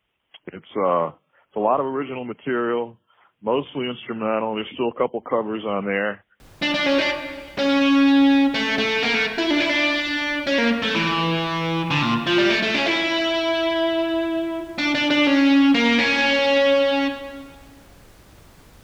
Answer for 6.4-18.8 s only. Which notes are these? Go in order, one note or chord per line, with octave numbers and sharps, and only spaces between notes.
D4
D4
C#4
D4
C#4
A3
A3
A#3
A3
E4
D4
E4
D4
C#4
A#3
A3
E3
D3
A#2
F3
G3
A3
A3
C#4
E4
D4
D4
D4
C#4
A#3
C#4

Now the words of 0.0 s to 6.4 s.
It's, uh, it's a lot of original material, mostly instrumental. There's still a couple covers on there.